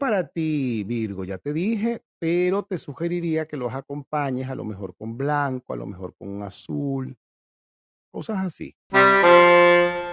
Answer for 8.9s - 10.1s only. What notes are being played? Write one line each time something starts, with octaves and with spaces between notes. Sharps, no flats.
C3 G3
F3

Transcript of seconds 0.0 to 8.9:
para ti, Virgo, ya te dije, pero te sugeriría que los acompañes a lo mejor con blanco, a lo mejor con azul, cosas así.